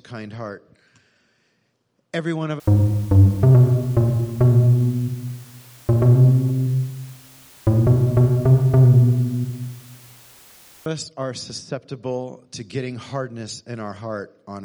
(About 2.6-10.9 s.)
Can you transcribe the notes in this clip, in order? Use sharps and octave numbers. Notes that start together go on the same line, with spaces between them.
G#2
G2
C3
B2
A#2
B2
A#2
B2
A#2
B2
C3
A2
A#2
B2
B2
C3
C3
B2
A#2
B2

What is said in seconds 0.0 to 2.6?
a kind heart. Every one of